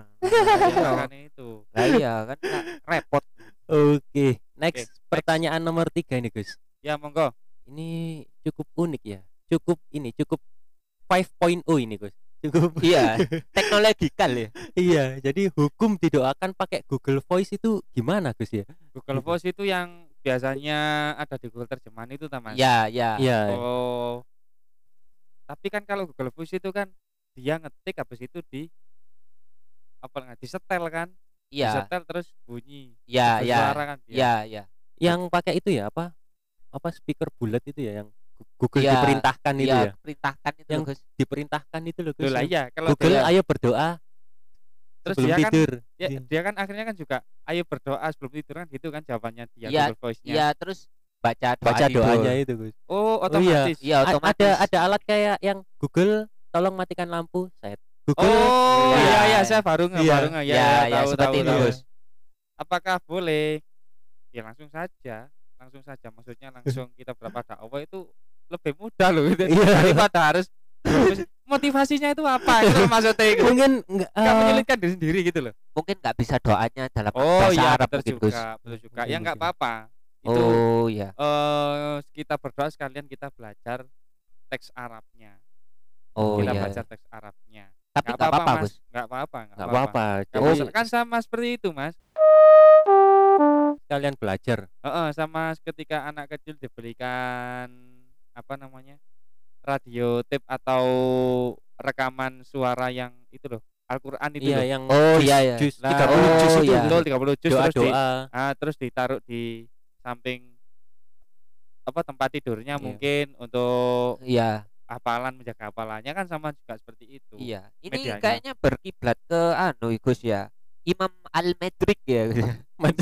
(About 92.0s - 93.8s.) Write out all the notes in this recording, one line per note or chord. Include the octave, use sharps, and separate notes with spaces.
D#5
G4
D4